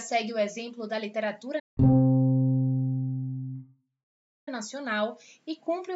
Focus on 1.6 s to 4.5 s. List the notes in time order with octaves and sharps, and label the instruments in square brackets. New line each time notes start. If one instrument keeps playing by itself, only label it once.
[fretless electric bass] C3 C4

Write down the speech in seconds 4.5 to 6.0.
nacional e cumpre